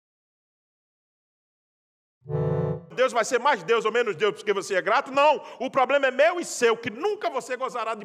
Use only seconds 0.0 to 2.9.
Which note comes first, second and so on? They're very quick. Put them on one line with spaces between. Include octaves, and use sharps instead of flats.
B2 F#2 D3 E3 F3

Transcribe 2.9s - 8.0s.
Deus vai ser mais Deus ou menos Deus porque você é grato? Não. O problema é meu e seu, que nunca você gozará de